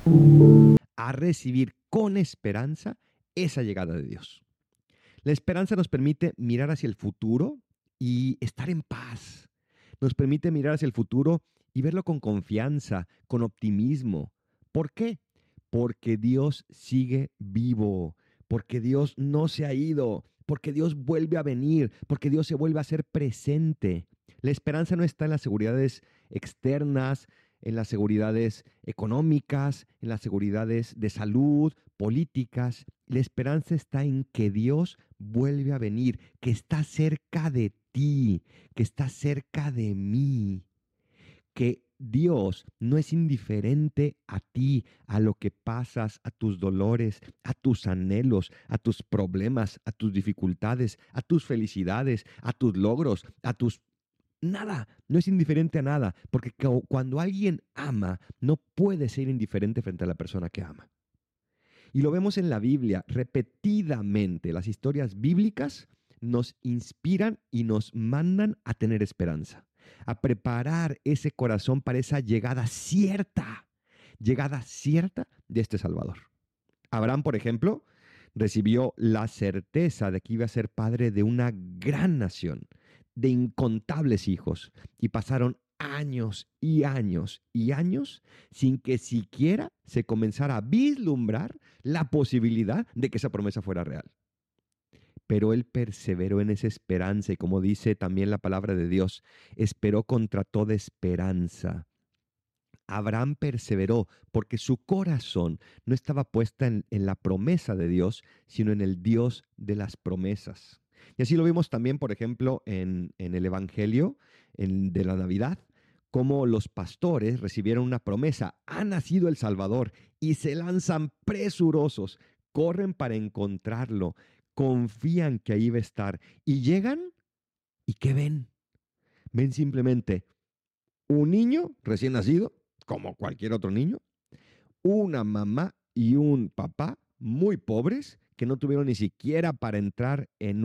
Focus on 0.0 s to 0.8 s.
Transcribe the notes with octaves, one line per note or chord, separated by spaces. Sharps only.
E3
A2 D3
A3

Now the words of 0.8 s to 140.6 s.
a recibir con esperanza esa llegada de Dios. La esperanza nos permite mirar hacia el futuro y estar en paz. Nos permite mirar hacia el futuro y verlo con confianza, con optimismo. ¿Por qué? Porque Dios sigue vivo, porque Dios no se ha ido, porque Dios vuelve a venir, porque Dios se vuelve a ser presente. La esperanza no está en las seguridades externas, en las seguridades económicas, en las seguridades de salud, políticas. La esperanza está en que Dios vuelve a venir, que está cerca de ti, que está cerca de mí, que Dios no es indiferente a ti, a lo que pasas, a tus dolores, a tus anhelos, a tus problemas, a tus dificultades, a tus felicidades, a tus logros, a tus... Nada, no es indiferente a nada, porque cuando alguien ama, no puede ser indiferente frente a la persona que ama. Y lo vemos en la Biblia repetidamente. Las historias bíblicas nos inspiran y nos mandan a tener esperanza a preparar ese corazón para esa llegada cierta, llegada cierta de este Salvador. Abraham, por ejemplo, recibió la certeza de que iba a ser padre de una gran nación, de incontables hijos, y pasaron años y años y años sin que siquiera se comenzara a vislumbrar la posibilidad de que esa promesa fuera real pero él perseveró en esa esperanza y como dice también la palabra de Dios, esperó contra toda esperanza. Abraham perseveró porque su corazón no estaba puesta en, la promesa de Dios, sino en el Dios de las promesas. Y así lo vimos también, por ejemplo, en, el Evangelio de la Navidad, cómo los pastores recibieron una promesa, ha nacido el Salvador, y se lanzan presurosos, corren para encontrarlo, confían que ahí va a estar y llegan y ¿qué ven? Ven simplemente un niño recién nacido, como cualquier otro niño, una mamá y un papá muy pobres que no tuvieron ni siquiera para entrar en